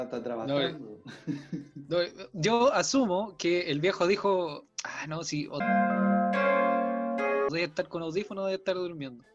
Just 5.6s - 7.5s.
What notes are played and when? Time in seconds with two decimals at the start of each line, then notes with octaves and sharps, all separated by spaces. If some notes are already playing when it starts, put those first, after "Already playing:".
Already playing: G3 A#3 F4 C5
5.90 G3
6.33 A#3 C#4 F4 C5
7.18 C#4 G#4 D#5